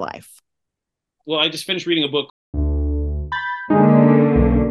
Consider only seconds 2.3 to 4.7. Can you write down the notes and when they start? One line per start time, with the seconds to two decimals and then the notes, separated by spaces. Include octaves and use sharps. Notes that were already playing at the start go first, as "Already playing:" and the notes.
2.54 D2
3.32 B5 G6 A6
3.70 D3 G#3 A#3 C#4 D#4
4.36 B1